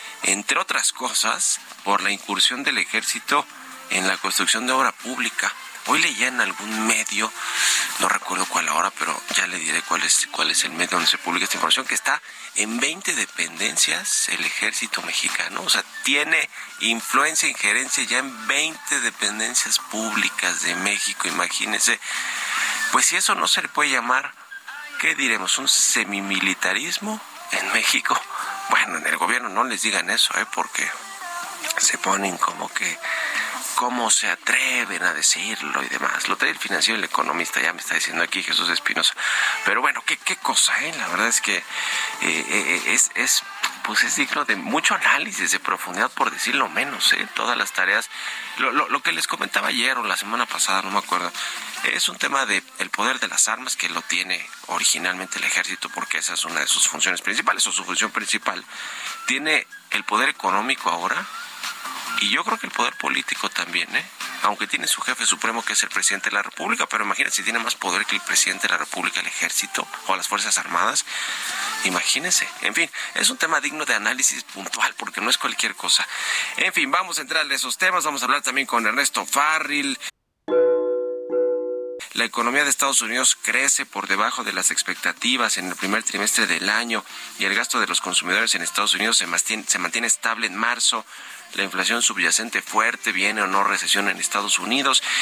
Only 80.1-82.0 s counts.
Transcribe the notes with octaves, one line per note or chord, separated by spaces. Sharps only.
D#4 F#4 B4 D#5
D#4 F#4 B4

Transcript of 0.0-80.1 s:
entre otras cosas, por la incursión del ejército en la construcción de obra pública. Hoy leía en algún medio, no recuerdo cuál ahora, pero ya le diré cuál es, cuál es el medio donde se publica esta información, que está en 20 dependencias el ejército mexicano. O sea, tiene influencia, injerencia ya en 20 dependencias públicas de México, imagínense. Pues si eso no se le puede llamar, ¿qué diremos? ¿Un semimilitarismo en México? Bueno, en el gobierno no les digan eso, ¿eh? porque se ponen como que cómo se atreven a decirlo y demás. Lo trae el financiero y el economista, ya me está diciendo aquí Jesús Espinosa. Pero bueno, qué, qué cosa, ¿eh? La verdad es que eh, eh, es, es, pues es digno de mucho análisis, de profundidad, por decirlo menos, ¿eh? Todas las tareas. Lo, lo, lo que les comentaba ayer o la semana pasada, no me acuerdo, es un tema de el poder de las armas que lo tiene originalmente el ejército, porque esa es una de sus funciones principales, o su función principal. Tiene el poder económico ahora, y yo creo que el poder político también, ¿eh? aunque tiene su jefe supremo que es el presidente de la República, pero imagínense si tiene más poder que el presidente de la República, el ejército o las Fuerzas Armadas. Imagínense. En fin, es un tema digno de análisis puntual porque no es cualquier cosa. En fin, vamos a entrar en esos temas. Vamos a hablar también con Ernesto Farril.